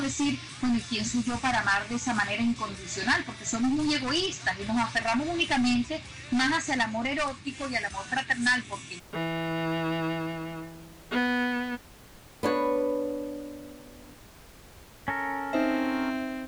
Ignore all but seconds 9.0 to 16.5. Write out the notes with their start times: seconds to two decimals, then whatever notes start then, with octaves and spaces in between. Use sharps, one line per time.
9.13 E3
11.11 B3
12.43 B3 D4 C#5
15.08 C#4 A4 A#4
15.53 C4 D#4 C5 E5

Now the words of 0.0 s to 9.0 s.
decir, bueno, ¿quién soy yo para amar de esa manera incondicional? Porque somos muy egoístas y nos aferramos únicamente más hacia el amor erótico y al amor fraternal, porque